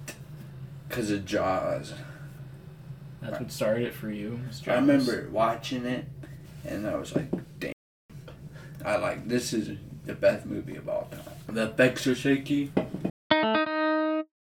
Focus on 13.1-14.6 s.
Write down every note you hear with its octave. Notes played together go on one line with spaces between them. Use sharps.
D#4
A3
D#4
D#4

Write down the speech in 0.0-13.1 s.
because of Jaws. That's what started it for you. I remember watching it, and I was like, "Damn!" I like this is the best movie of all time. The effects are shaky,